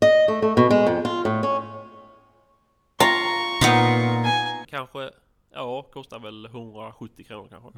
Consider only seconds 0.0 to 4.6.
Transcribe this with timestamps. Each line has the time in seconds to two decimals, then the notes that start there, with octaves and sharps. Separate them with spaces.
0.02 D#5
0.28 A3
0.42 A3
0.57 B2
0.71 G#3
0.86 F2
1.05 F4
1.25 A2
1.43 C#4
3.00 F4 A#5 C#6
3.61 A#2 B3 D#4 F4
4.24 G#5